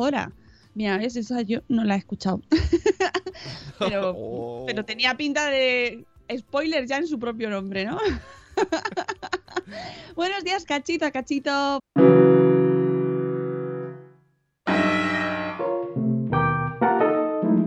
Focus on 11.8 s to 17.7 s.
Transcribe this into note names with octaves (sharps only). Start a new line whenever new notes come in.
C#3 E3 F#3
B1 G2 D#5 E5
F4 A#4 C#5
C3 A3
D#2 B2 A#4 G5 D6
A#3 F4 G4 A#4 F#5 A5
D#4 A4 D#5
F3 F#3 G#3 A3 D#4 E4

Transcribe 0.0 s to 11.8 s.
Hora. Mira, ¿ves? esa yo no la he escuchado. pero, Oh. pero tenía pinta de spoiler ya en su propio nombre, ¿no? buenos días, Cachito, Cachito.